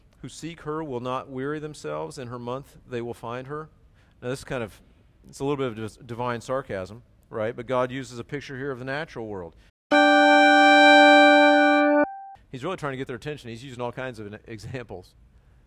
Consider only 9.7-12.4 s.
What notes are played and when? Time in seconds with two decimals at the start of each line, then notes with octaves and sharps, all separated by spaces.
9.92 D4 G5